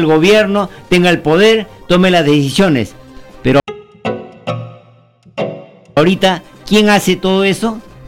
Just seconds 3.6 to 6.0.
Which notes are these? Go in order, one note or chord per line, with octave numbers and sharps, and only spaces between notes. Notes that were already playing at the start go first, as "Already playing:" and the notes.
G#4
F2 A2 C4 F#4 B4
A#2 C4 D5 C#6 D#6
D#3 E3 F#3 G#3 C#4